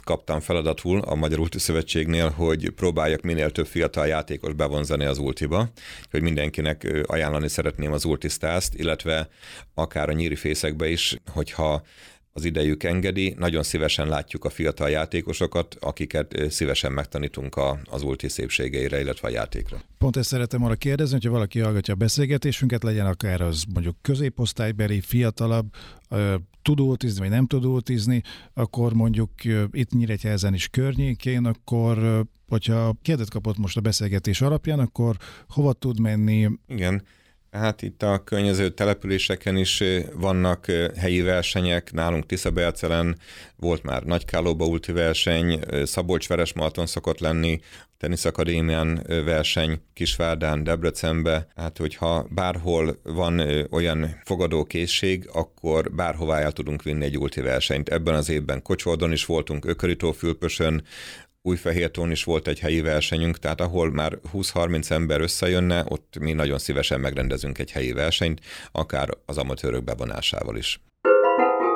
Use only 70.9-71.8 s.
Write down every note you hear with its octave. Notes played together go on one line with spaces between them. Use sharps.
E4 G4 G#4 B4 C5 D#5
B4 D#5 F5 B5 C6
D#4 E4 A4 B4 F#5 G5
F4 G4 A#4 G#5 D#6